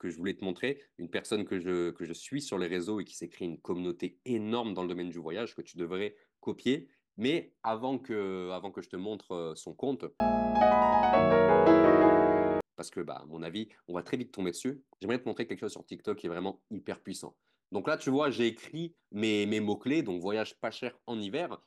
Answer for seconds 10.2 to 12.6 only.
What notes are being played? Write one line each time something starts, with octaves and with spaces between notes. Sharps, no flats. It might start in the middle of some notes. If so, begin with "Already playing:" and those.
Already playing: A#1 A#2 G#3 E5 G#5
G#5
D#5 F#5
B5
A#5
G#5
F#5
F#2 D#3 A#3 C#5 E5
A#4 C#5
G#4 B4
E4 G#4
D#4 F#4
E4 G#4